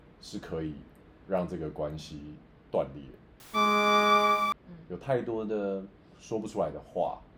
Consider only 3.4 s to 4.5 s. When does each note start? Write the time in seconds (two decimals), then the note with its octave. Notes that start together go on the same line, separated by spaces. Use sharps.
3.56 G#3 D6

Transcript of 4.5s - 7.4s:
有太多的说不出来的话，